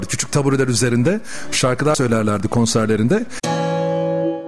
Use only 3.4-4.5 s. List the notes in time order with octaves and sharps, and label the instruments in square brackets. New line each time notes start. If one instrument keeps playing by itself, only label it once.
[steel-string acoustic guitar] G#2 E3 C#4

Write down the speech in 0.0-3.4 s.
Küçük tabureler üzerinde şarkılar söylerlerdi konserlerinde.